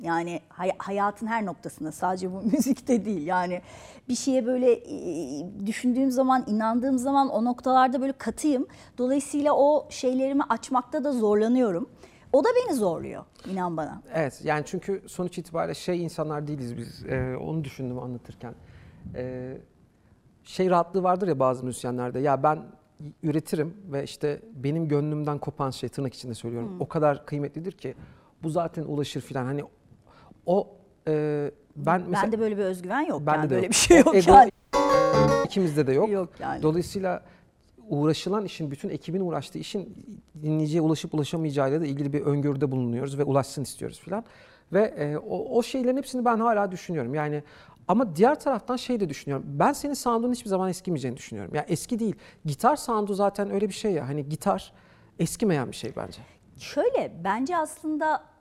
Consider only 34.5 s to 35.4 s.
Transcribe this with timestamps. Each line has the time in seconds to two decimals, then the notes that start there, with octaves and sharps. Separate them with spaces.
34.73 C#4 D4 G4 B4
34.89 D#3 C5 C#5
35.13 D2 G#2 A3
35.28 C#4 A#4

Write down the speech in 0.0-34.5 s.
Yani hay- hayatın her noktasında sadece bu müzikte değil. Yani bir şeye böyle e, düşündüğüm zaman, inandığım zaman o noktalarda böyle katıyım. Dolayısıyla o şeylerimi açmakta da zorlanıyorum. O da beni zorluyor inan bana. Evet yani çünkü sonuç itibariyle şey insanlar değiliz biz. Ee, onu düşündüm anlatırken. Ee, şey rahatlığı vardır ya bazı müzisyenlerde. Ya ben üretirim ve işte benim gönlümden kopan şey tırnak içinde söylüyorum. O kadar kıymetlidir ki bu zaten ulaşır filan. Hani o e, ben mesela Bende böyle bir özgüven yok. bende yani de böyle yok. bir şey yok ego yani.